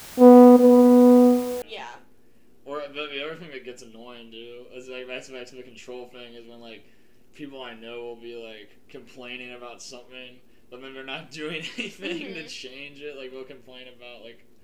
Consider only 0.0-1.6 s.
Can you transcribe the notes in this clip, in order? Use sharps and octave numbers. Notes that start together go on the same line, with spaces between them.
B3
B3